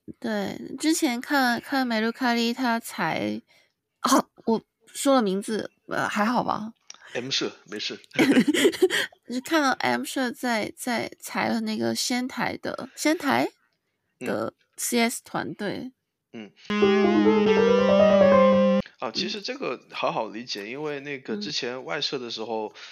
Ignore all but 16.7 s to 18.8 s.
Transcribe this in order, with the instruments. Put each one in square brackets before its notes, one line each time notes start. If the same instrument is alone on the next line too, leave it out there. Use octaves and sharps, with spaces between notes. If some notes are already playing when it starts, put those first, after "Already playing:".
Already playing: [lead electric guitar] G#3
[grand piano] G4
F4
D#4
A4
G#4
[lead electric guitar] G3 [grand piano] A4
[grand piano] A#4
B4
C5
D5
D#5
D5
C#5
C5
C5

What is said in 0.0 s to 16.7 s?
对，之前看看梅鲁卡利他才，哦， 我说了名字，呃，还好吧？M 社没事。就看到 M 社在在裁了那个仙台的仙台 的 CS 团队。嗯，